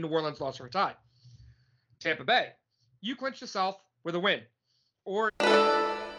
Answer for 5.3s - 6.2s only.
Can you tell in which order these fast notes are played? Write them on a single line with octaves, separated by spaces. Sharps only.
D4 B4 A4 E4 D5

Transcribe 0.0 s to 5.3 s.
New Orleans loss or a tie. Tampa Bay, you clinch the South with a win. Or